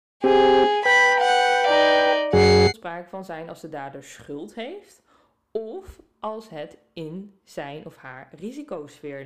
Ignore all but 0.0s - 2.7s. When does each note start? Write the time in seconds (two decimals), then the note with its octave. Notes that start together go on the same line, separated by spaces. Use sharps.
0.24 C4 G4 G#4
0.86 B4 G5 B5
1.20 F#5
1.67 D#4 D5
2.33 F#2 G#4 F#5 C7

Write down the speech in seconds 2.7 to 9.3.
sprake van zijn als de dader schuld heeft of als het in zijn of haar risicosfeer